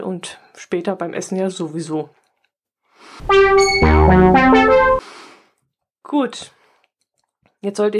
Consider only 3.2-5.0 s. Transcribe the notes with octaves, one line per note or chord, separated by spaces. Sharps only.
G4
C#7
D#2
F#3
C4
A4
C5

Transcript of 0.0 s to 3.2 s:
und später beim Essen ja sowieso.